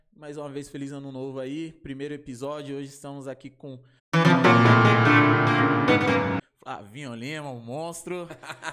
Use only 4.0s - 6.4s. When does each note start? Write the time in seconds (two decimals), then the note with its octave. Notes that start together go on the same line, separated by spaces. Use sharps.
4.13 E3
4.24 C3 F3
4.44 A#2 F#3
4.65 A2 G#3
4.85 G#3
5.05 D3 A3
5.33 D3
5.47 A#3
5.61 C#3
5.88 G#2 B3
6.01 B3
6.07 F#2 A#3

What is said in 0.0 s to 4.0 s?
Mais uma vez, feliz ano novo aí. Primeiro episódio, hoje estamos aqui com